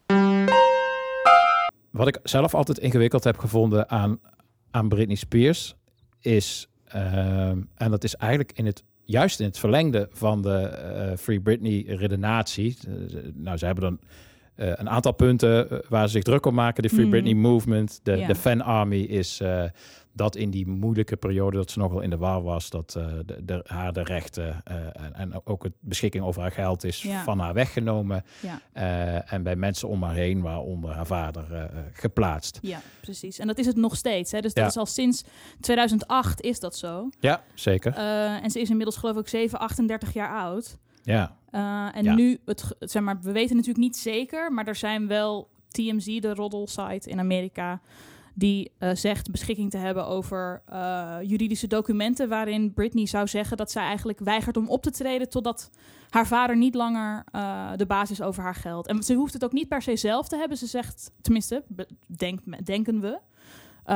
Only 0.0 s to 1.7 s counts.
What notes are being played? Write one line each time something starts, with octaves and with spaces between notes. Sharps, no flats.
G3
C5 A#5
F5 G5 D#6 E6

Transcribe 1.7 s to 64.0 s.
wat ik zelf altijd ingewikkeld heb gevonden aan, aan Britney Spears, is, en dat is eigenlijk in het, juist in het verlengde van de eh, Free Britney redenatie. Eh, nou, ze hebben dan eh, een aantal punten eh, waar ze zich druk om maken. De Free Mhm. Britney Movement, de, de Fan Army is eh, dat in die moeilijke periode dat ze nogal in de war was, dat de, de, haar de rechten en, en ook het beschikking over haar geld is van haar weggenomen. En bij mensen om haar heen, waaronder haar vader, geplaatst. Ja, precies. En dat is het nog steeds. Hè? Dus dat Ja. is al sinds 2008 is dat zo. Ja, zeker. En ze is inmiddels geloof ik 7, 38 jaar oud. Ja. Eh, en Ja. nu, het, zeg maar, we weten natuurlijk niet zeker, maar er zijn wel TMZ, de roddelsite in Amerika, die eh, zegt beschikking te hebben over eh, juridische documenten waarin Britney zou zeggen dat zij eigenlijk weigert om op te treden totdat haar vader niet langer de baas is over haar geld. En ze hoeft het ook niet per se zelf te hebben. Ze zegt, tenminste, denk, denken we.